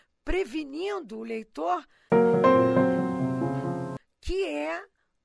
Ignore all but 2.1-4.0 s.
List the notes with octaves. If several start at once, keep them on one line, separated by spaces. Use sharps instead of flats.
F#3 A#3 A#4
F#3
C4 C5
A#2
F#3 C4 C5
F#3
C3
C#3
F3